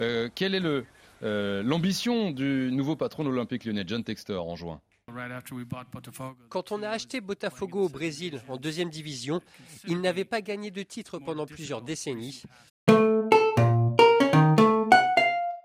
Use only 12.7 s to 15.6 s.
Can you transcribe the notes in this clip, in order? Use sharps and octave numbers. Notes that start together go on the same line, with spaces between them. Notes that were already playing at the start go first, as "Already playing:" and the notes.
A3
A4
A#2
A#4
C#4
D#3
A3
F#5
F5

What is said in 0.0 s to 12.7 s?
quel est le, euh, l'ambition du nouveau patron de l'Olympique lyonnais, John Textor, en juin. Quand on a acheté Botafogo au Brésil en deuxième division, il n'avait pas gagné de titre pendant plusieurs décennies.